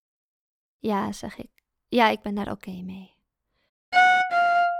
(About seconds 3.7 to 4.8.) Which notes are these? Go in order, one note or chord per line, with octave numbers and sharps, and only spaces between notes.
F#5
F5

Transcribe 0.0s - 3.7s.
Ja, zeg ik. Ja, ik ben daar oké mee.